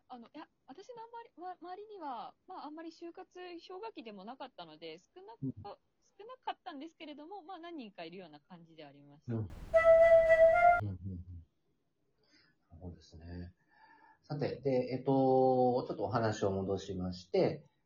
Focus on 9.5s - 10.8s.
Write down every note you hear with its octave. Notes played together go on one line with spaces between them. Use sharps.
E5
E5
E5
F5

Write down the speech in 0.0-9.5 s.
あの、いや、私の周りわ周りには、まあ、あんまり就活氷河期でもなかったので、少なく、少なかったんですけれども、まあ何人かいるような感じではありましたうん、ね。